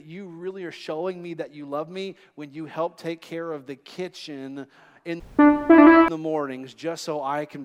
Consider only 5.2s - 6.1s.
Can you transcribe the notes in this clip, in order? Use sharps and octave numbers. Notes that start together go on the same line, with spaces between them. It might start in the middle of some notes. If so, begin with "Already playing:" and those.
D4
E4
D4
E4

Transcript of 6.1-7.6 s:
the mornings just so I can